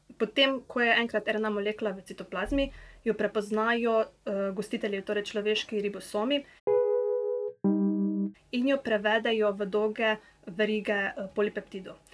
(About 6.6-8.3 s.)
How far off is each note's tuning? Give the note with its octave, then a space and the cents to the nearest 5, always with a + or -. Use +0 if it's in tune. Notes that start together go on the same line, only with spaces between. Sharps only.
G#4 +0 B4 -5
G3 +15 D#4 +10